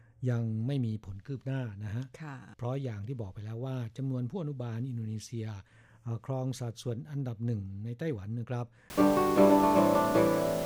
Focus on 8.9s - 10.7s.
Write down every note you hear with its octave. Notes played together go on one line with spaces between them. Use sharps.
G2 D3 G3 G4
F#4
G2 D3 G3 E4
D4
A3
A2 E3 G3 C4
D4
A2 E3 G3 E4